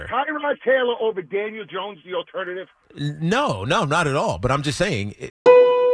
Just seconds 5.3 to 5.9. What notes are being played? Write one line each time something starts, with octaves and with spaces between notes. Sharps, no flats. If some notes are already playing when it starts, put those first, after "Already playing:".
B4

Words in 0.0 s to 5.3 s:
Is Tyrod Taylor over Daniel Jones the alternative? No, no, not at all. But I'm just saying,